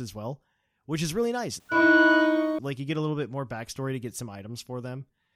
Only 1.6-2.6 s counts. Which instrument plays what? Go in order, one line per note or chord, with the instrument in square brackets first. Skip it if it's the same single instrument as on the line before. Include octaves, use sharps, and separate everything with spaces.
[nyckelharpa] D#4 C#6 [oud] E4 [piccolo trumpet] F#6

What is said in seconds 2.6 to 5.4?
Like you get a little bit more backstory to get some items for them